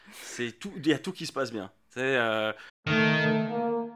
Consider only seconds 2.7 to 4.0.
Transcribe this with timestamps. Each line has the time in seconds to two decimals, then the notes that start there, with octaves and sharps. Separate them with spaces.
2.87 D#3 A3
3.18 A3
3.48 A#3